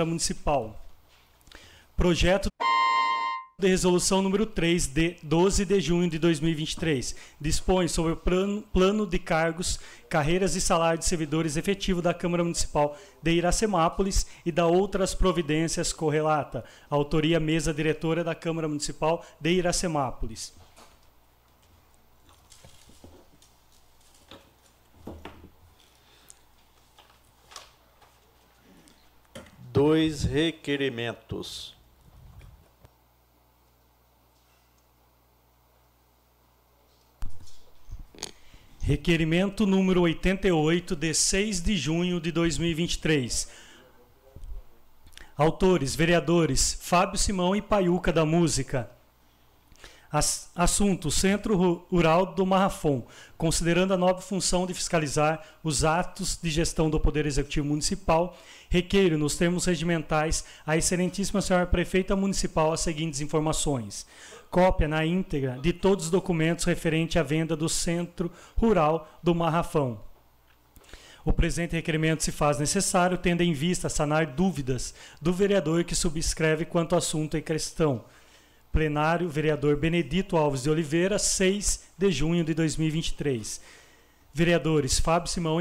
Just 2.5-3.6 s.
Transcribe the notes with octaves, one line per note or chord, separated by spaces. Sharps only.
A#5 C6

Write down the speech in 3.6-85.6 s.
de resolução número 3 de 12 de junho de 2023 dispõe sobre o plano, de cargos, carreiras e salário de servidores efetivo da Câmara Municipal de Iracemápolis e da outras providências correlata. Autoria mesa diretora da Câmara Municipal de Iracemápolis. Dois requerimentos. Requerimento número 88, de 6 de junho de 2023. Autores, vereadores Fábio Simão e Paiuca da Música. Assunto: Centro Rural do Marrafon, considerando a nobre função de fiscalizar os atos de gestão do Poder Executivo Municipal, requeiro, nos termos regimentais, a Excelentíssima Senhora Prefeita Municipal as seguintes informações. Cópia na íntegra de todos os documentos referentes à venda do Centro Rural do Marrafão. O presente requerimento se faz necessário, tendo em vista sanar dúvidas do vereador que subscreve quanto ao assunto em questão plenário, vereador Benedito Alves de Oliveira, 6 de junho de 2023. Vereadores Fábio Simão